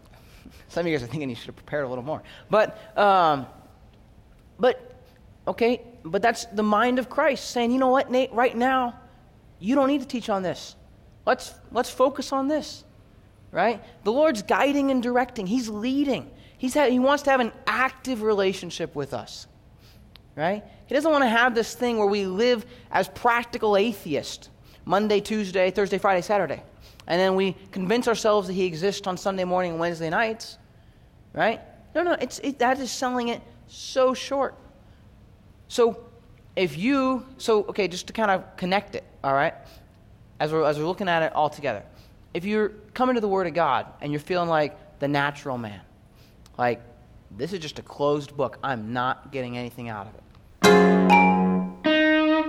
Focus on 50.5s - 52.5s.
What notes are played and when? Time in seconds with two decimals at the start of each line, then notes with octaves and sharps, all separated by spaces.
50.64 F#2 F4 G#4 C5
51.10 G#5 A#5 D7
51.86 D#4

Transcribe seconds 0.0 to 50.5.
some of you guys are thinking you should have prepared a little more. But, um, but, okay, but that's the mind of Christ saying, you know what, Nate, right now, you don't need to teach on this. Let's, let's focus on this, right? The Lord's guiding and directing, He's leading. He's ha- he wants to have an active relationship with us, right? He doesn't want to have this thing where we live as practical atheists Monday, Tuesday, Thursday, Friday, Saturday. And then we convince ourselves that He exists on Sunday morning and Wednesday nights, right? No, no, it's, it, that is selling it so short. So if you, so, okay, just to kind of connect it, all right, as we're, as we're looking at it all together. If you're coming to the Word of God and you're feeling like the natural man, like, this is just a closed book, I'm not getting anything out of it,